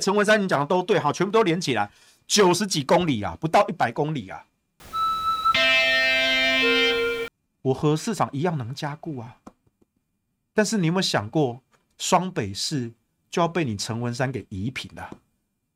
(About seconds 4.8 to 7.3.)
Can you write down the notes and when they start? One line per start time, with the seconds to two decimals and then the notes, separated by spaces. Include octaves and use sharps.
4.93 E6
5.55 C4 E5
6.61 A#4